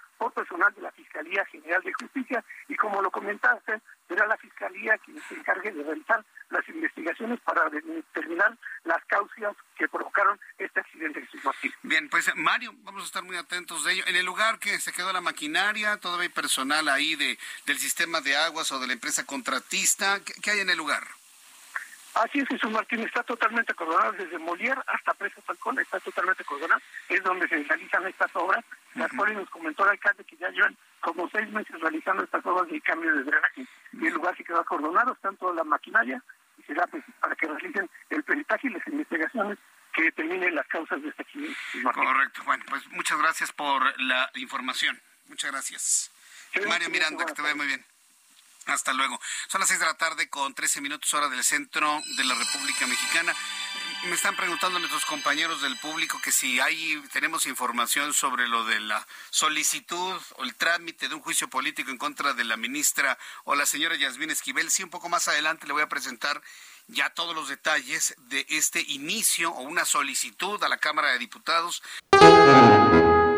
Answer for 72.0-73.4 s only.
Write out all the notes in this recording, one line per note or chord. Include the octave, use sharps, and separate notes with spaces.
G4
E3 G#4
C#3
C3
A#2
G#2
E2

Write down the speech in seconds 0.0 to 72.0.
por personal de la Fiscalía General de Justicia y como lo comentaste, será la Fiscalía quien se encargue de realizar las investigaciones para determinar las causas que provocaron este accidente Bien, pues Mario, vamos a estar muy atentos de ello. En el lugar que se quedó la maquinaria, todavía hay personal ahí de, del sistema de aguas o de la empresa contratista. ¿Qué, hay en el lugar? Así es, Jesús Martín, está totalmente acordonado desde Molière hasta Presa Falcón, está totalmente acordonado, es donde se realizan estas obras, las cuales nos comentó el alcalde que ya llevan como seis meses realizando estas obras de cambio de drenaje, y el lugar se quedó acordonado, está toda la maquinaria, y será pues, para que realicen el peritaje y las investigaciones que determinen las causas de este accidente. Correcto. Bueno, pues muchas gracias por la información. Muchas gracias. Mario Miranda, que te vaya muy bien. Hasta luego. Son las seis de la tarde con 13 minutos hora del centro de la República Mexicana. Me están preguntando nuestros compañeros del público que si hay tenemos información sobre lo de la solicitud o el trámite de un juicio político en contra de la ministra o la señora Yasmín Esquivel. Sí, un poco más adelante le voy a presentar ya todos los detalles de este inicio o una solicitud a la Cámara de Diputados